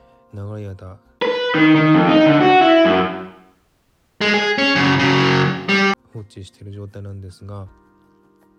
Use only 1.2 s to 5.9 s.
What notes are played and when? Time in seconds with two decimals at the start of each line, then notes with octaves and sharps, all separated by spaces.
1.22 B4
1.55 D#3
1.75 D#3
1.94 F2
2.09 D#4
2.26 D3
2.41 F#4
2.61 E4
2.85 F#2
4.21 G#3
4.34 G#4
4.58 C#4
4.76 F#2 C#3
4.99 C#3 F#3
5.69 G3